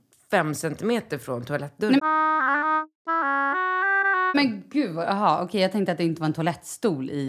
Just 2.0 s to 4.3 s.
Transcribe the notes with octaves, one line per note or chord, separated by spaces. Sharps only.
D#4
C4
C#4
D4
D#4
E4
C#4
F#4
G4
G4
F#4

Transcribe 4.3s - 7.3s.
Nej men gud, vad- jaha, okej jag tänkte att det inte var en toalettstol i...